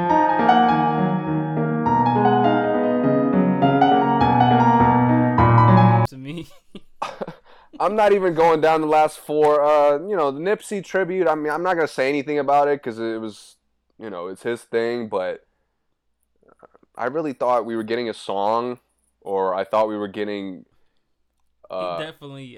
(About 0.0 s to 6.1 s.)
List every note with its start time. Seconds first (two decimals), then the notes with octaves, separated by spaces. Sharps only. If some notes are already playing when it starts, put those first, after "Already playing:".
Already playing: F3
0.09 D#4 A#5
0.29 G#5
0.39 A#3
0.49 F#5
0.68 D#3 G#5
0.98 F#3
1.27 D#3
1.57 A#3
1.86 B2 A#5
2.06 G#5
2.15 G#3
2.25 F#5
2.44 D#4 F5
2.64 D#5
2.74 B3
2.83 D#5
3.03 C#3 D#5
3.33 F#3
3.62 C#3 F5
3.81 F#5
3.91 A#3
4.01 A#5
4.21 B2 G#5
4.40 F#5
4.51 A#3
4.60 A#5
4.80 B2
5.09 D#4
5.38 A#2 B5
5.58 B5
5.68 F#3
5.77 G#5